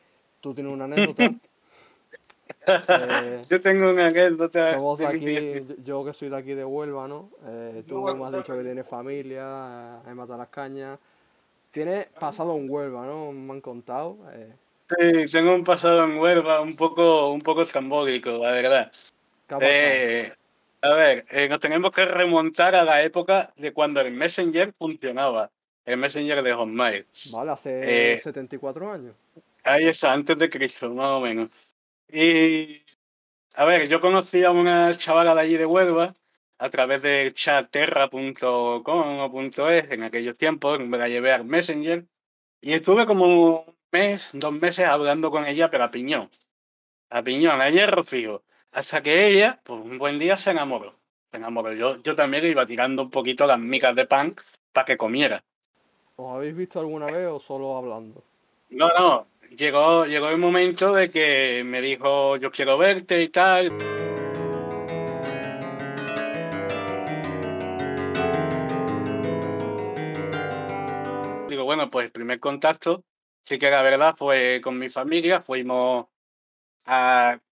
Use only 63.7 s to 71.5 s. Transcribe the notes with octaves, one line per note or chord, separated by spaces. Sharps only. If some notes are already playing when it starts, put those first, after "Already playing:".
Already playing: G#2 D#3
A3 C5 D5
E3
C#3
E2
B3
G#3
E3
C3
C#3 C#5 D#5
A3
F3
C#3
D4 D#5
E5
A3 C#5 D#5
E3
G2
A#3 D5 E5
F#3
D#3
F#2
A3
F#3
C#3
F#2
F2 E5 F#5
D#3
C3
F2
G#2
A3
E3
G#2
A#3
F#3
D#3
G2
D3 F5 G5
C4
G3
D3
B3
G#3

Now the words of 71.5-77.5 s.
Digo, bueno, pues el primer contacto, sí que la verdad fue con mi familia, fuimos a...